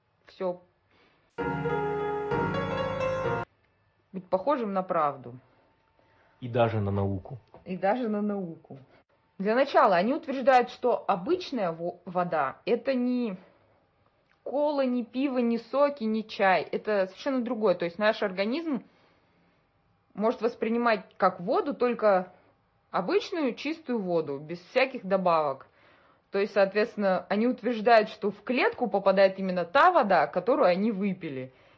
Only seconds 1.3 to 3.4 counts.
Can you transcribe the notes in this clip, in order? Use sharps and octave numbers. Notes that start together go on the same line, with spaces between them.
D#2 C#3 F#3 A#4
A#4
G#4
G#4
G#1 F#2 D#3 F#3 A#4
C#5
C5
C#5
C5
A#2 F3 A#4